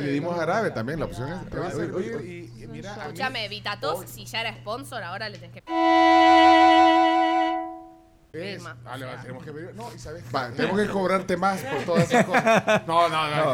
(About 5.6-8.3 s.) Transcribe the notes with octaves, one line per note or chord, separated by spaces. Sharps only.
E4 F#5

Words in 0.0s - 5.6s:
Y le dimos jarabe también, la opción es. Oye, oye, y, y mira, Escúchame, Vitatos, si ya era sponsor, ahora le tenés que